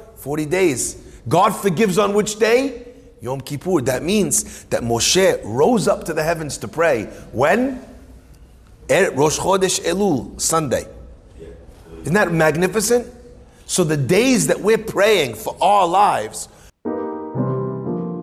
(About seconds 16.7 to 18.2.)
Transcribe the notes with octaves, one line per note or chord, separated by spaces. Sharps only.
A#3 D#4 G4 B4
C3 E3 G3 C4
D3 F3 A#3